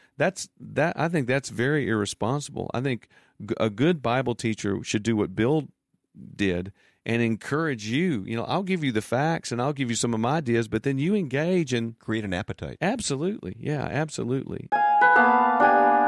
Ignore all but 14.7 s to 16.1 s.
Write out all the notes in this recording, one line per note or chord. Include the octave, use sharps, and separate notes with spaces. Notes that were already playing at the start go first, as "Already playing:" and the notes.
F5 G#5
B4
A#3 B3 F5 A5
D4 G4 G#5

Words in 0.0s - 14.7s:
That's that. I think that's very irresponsible. I think a good Bible teacher should do what Bill did and encourage you. You know, I'll give you the facts and I'll give you some of my ideas, but then you engage and create an appetite. Absolutely, yeah, absolutely.